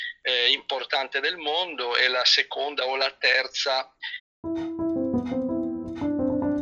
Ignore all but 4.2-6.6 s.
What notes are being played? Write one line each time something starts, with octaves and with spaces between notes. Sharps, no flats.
E4
E4
C4
B3
C4
E4
E4
D4
C4
D4
D4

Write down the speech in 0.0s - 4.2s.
eh, importante del mondo e la seconda o la terza